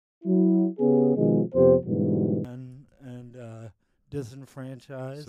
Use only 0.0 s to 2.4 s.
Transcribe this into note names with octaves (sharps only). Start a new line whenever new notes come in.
F#3 E4
C#3 B3 C#4 G4 G#4
B2 D#3 F3 G#3
F2 C3 B3 G4 C5
G#2 B2 D3 E3 F#3 G3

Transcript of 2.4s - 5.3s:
and and uh, disenfranchised.